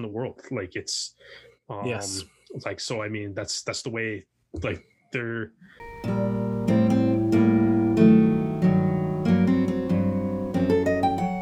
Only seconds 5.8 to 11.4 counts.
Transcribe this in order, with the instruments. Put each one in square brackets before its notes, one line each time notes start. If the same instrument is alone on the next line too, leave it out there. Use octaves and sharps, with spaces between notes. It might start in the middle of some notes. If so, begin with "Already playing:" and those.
Already playing: [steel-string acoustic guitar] A#4
A#2 G3
A2 G3 C4
C4
A2 G3 A#3
G2 D#3 F#3 A3
G2 D#3 F#3
G2 F#3 A#3
C4
C4
G2 F#3
F#2 F#3 C4
A4
D#5
G5
F#3 F#5